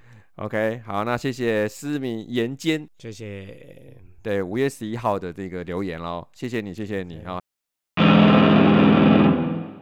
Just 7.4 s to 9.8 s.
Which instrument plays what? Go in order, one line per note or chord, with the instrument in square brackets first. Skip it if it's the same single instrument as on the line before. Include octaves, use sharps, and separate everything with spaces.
[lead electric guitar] E2 G#2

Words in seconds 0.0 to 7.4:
OK，好，那谢谢思明言间谢谢。对五月十一号的这个留言喽，谢谢你，谢谢你啊！